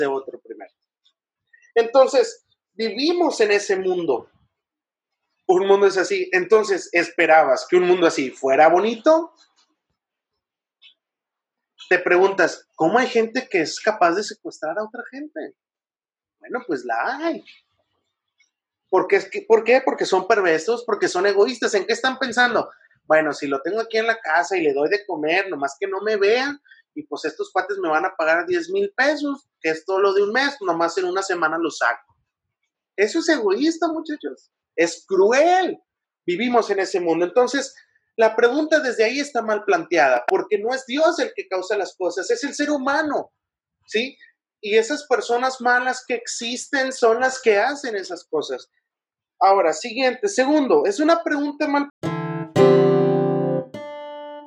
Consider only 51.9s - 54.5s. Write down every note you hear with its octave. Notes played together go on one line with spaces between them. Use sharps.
D3 E3
D3 F3 B3 C4 G4
D4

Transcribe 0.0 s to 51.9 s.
de otro primero. Entonces, vivimos en ese mundo. Un mundo es así. Entonces, ¿esperabas que un mundo así fuera bonito? Te preguntas, ¿cómo hay gente que es capaz de secuestrar a otra gente? Bueno, pues la hay. ¿Por qué? ¿Por qué? Porque son perversos, porque son egoístas. ¿En qué están pensando? Bueno, si lo tengo aquí en la casa y le doy de comer, nomás que no me vean, y pues estos cuates me van a pagar 10 mil pesos, que es todo lo de un mes, nomás en una semana lo saco. Eso es egoísta, muchachos. Es cruel. Vivimos en ese mundo. Entonces, la pregunta desde ahí está mal planteada, porque no es Dios el que causa las cosas, es el ser humano, ¿sí? Y esas personas malas que existen son las que hacen esas cosas. Ahora, siguiente, segundo, es una pregunta mal